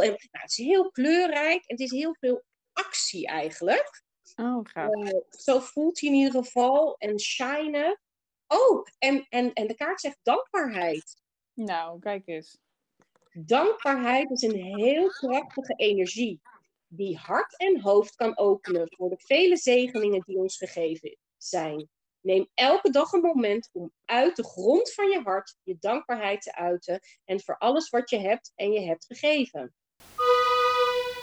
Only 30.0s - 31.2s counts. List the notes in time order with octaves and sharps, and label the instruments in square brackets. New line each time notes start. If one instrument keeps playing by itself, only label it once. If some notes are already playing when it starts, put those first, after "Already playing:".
[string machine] B4 [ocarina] D#6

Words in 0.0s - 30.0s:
En, nou, het is heel kleurrijk en het is heel veel actie eigenlijk. Oh, gaaf. Uh, zo voelt hij in ieder geval. En shinen. Oh, en, en, en de kaart zegt dankbaarheid. Nou, kijk eens. Dankbaarheid is een heel krachtige energie die hart en hoofd kan openen voor de vele zegeningen die ons gegeven zijn. Neem elke dag een moment om uit de grond van je hart je dankbaarheid te uiten en voor alles wat je hebt en je hebt gegeven.